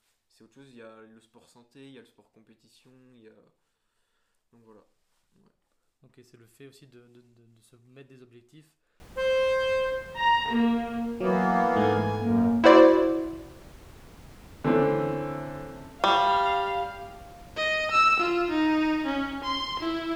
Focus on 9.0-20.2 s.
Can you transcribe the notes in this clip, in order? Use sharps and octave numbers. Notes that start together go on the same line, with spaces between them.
C5
A#5
A#3
E3 F#3 A#3 B3
G#2 A3 G#5
F#2 A#3
E4 F#4 C5 D5
D3 E3 A3 C4 C#4
G3 F5
D#5
E6
F4
D#4
C#4
C6
E4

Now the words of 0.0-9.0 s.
c'est autre chose. Il y a le sport santé, il y a le sport compétition, il y a. Donc, voilà. Ok, c'est le fait aussi de, de, de- de se mettre des objectifs,